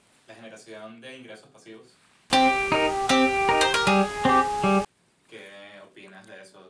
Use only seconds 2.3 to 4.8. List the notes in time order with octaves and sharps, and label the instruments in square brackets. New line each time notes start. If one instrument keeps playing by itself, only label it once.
[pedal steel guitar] C4 [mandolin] G4
[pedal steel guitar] D#4 A#4
[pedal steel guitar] C4 [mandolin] G4
[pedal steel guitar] D#4 A#4
[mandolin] C5
A#4
[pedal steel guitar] G3 [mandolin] G#4
[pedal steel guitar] C4 G4
G3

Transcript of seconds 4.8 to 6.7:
¿qué opinas de eso?